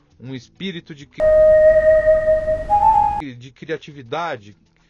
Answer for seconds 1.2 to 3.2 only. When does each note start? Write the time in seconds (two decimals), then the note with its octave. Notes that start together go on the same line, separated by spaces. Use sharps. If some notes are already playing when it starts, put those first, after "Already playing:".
Already playing: D#5
2.70 G#5
2.81 A5
2.92 G#5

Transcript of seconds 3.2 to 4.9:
de criatividade